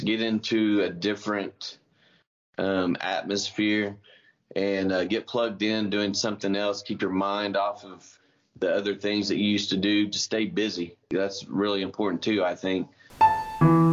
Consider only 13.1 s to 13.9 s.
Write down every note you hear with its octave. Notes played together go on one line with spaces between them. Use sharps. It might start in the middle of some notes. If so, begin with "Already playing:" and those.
A5
E3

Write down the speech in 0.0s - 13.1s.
Get into a different um, atmosphere and uh, get plugged in doing something else. Keep your mind off of the other things that you used to do to stay busy. That's really important too, I think.